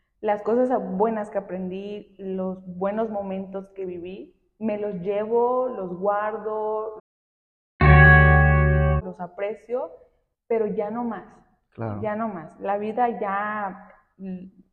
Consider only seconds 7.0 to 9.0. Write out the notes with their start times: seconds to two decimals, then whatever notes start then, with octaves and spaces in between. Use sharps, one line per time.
7.81 D2 F#4 G4 C#5